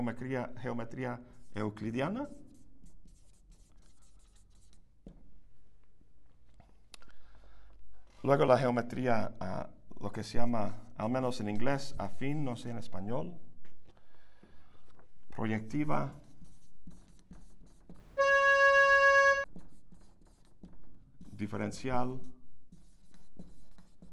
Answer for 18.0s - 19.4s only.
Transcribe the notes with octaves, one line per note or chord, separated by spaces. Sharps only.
C#5